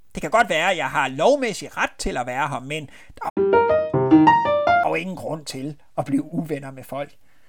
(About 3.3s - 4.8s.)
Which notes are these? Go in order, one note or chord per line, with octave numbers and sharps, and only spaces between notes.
G3
A#4
D#5
C3
D#3
A#5
D5
F5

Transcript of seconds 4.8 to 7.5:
er jo ingen grund til at blive uvenner med folk.